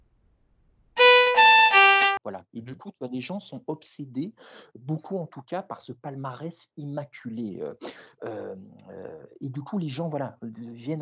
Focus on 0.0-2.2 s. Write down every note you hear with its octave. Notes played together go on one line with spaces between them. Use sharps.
B4
A5
G4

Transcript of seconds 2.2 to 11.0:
Voilà. Et du mmh. coup, tu vois, les gens sont obsédés, beaucoup en tout cas, par ce palmarès immaculé. Euh, euh, et du coup, les gens voilà, viennent